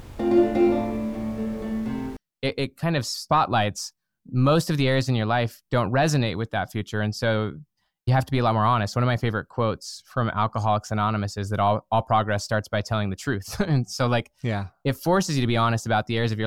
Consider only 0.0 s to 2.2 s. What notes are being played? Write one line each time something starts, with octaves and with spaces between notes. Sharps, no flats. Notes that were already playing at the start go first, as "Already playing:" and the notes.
A2 C4 F4
F4
D4
A3
C4 F4
A2
D4
A3
A2
A3
A3
C3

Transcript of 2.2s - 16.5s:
it, it kind of spotlights most of the areas in your life don't resonate with that future. And so you have to be a lot more honest. One of my favorite quotes from Alcoholics Anonymous is that all, all progress starts by telling the truth. and so, like, yeah, it forces you to be honest about the areas of your